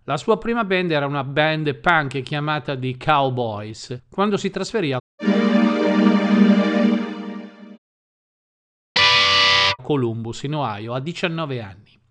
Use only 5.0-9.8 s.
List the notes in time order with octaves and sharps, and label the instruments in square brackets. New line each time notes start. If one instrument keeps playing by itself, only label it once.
[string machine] G3 G#3 A#3 D#4 D5
[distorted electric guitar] B4 D5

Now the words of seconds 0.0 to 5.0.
La sua prima band era una band punk chiamata The Cowboys, quando si trasferì a